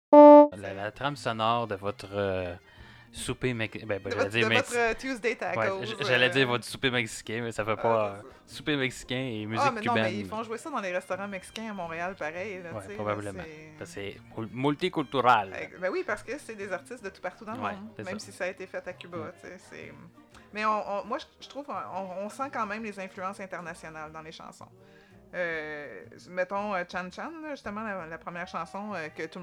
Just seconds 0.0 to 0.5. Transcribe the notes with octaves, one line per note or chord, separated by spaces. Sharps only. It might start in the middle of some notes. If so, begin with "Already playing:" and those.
D4